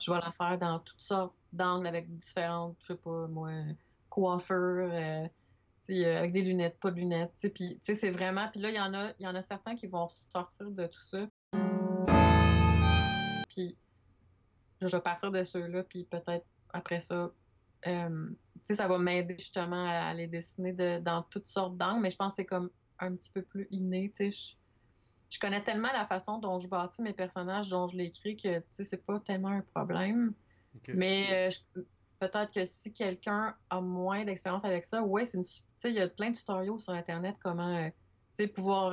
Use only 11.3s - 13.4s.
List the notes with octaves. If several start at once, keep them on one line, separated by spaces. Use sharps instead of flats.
F3 F#3 G#3
A1 E2 A2 D3 F#3 A4 A5 D#6
G5